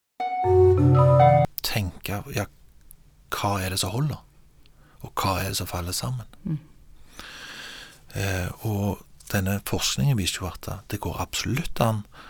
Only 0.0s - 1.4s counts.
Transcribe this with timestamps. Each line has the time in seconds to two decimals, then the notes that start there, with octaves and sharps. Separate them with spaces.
0.20 F#5
0.44 F#2 A#2 F#4
0.78 C3 D4
0.95 D5 B5 D#6 E6
1.19 D#3 F5 F#5